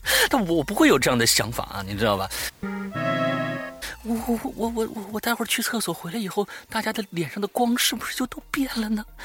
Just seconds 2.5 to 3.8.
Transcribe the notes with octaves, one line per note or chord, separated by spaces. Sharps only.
G3 G#4 A#4
B2 D#3 F3 C4 C#5 D#5 E5